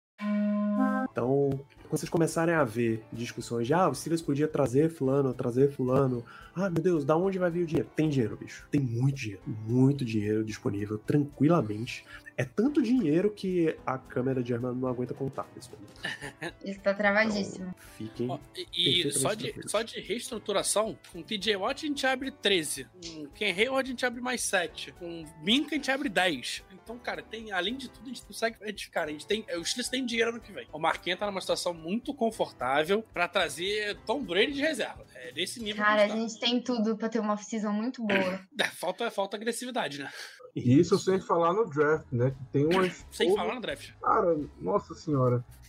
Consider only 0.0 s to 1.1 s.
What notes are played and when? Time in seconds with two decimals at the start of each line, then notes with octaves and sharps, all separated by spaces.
0.19 G#3
0.76 C4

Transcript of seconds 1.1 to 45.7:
Então, quando vocês começarem a ver discussões de ah, o Steelers podia trazer fulano, trazer fulano. Ah, meu Deus, da onde vai vir o dinheiro? Tem dinheiro, bicho. Tem muito dinheiro. Muito dinheiro disponível, tranquilamente. É tanto dinheiro que a câmera de arma não aguenta contar nesse momento. Isso tá travadíssimo. Então, fiquem. Ó, e e só de, só de reestruturação, com TJ Watt a gente abre 13, com Ken Hayward a gente abre mais 7, com Minka a gente abre 10. Então, cara, tem, além de tudo, a gente consegue. A gente, cara, a gente tem. Os Steelers têm dinheiro no que vem. O Marquinhos tá numa situação muito confortável pra trazer Tom Brady de reserva. É desse nível Cara, a que a gente gente tem tudo pra ter uma off-season muito boa. tá. É, Falta, falta agressividade, né? E isso sem falar no draft, né? Que tem umas. Sem falar no draft. Cara, nossa senhora.